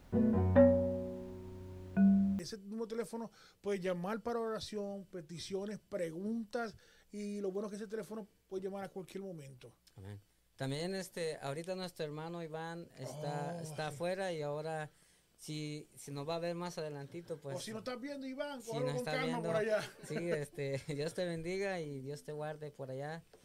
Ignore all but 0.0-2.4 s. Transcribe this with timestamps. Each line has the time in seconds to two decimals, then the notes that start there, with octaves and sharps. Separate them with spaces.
0.12 B2 A3 B3
0.33 F#2 F#4 F#5
0.56 B3 C#5
1.97 G3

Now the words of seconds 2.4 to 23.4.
Ese número de teléfono puede llamar para oración, peticiones, preguntas y lo bueno es que ese teléfono puede llamar a cualquier momento. Amén. También este, ahorita nuestro hermano Iván está, Oh, está sí. afuera y ahora si, si nos va a ver más adelantito, pues... o si no estás viendo, Iván, si nos con calma viendo, por allá. Sí, este, Dios te bendiga y Dios te guarde por allá.